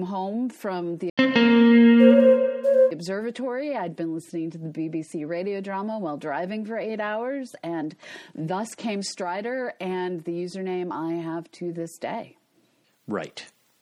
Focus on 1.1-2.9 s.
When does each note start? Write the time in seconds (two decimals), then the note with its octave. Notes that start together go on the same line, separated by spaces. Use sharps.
1.19 C4
1.36 A#3
2.00 C5
2.10 C#5
2.20 C5
2.64 C#5
2.74 C5